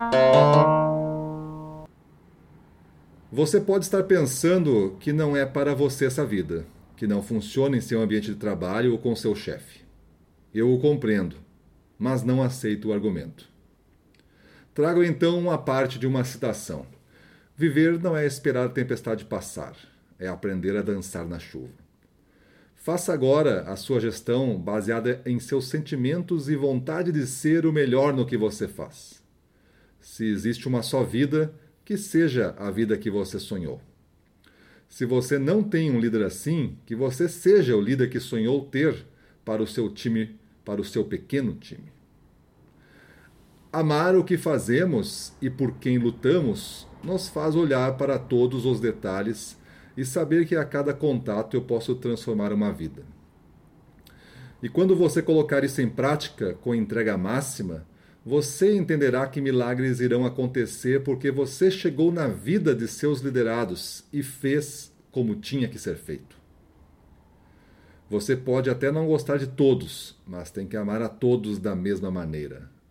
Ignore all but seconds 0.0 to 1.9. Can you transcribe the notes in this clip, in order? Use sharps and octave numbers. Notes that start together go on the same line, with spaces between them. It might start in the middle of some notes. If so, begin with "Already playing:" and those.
Already playing: A#3
C3
D3
D#3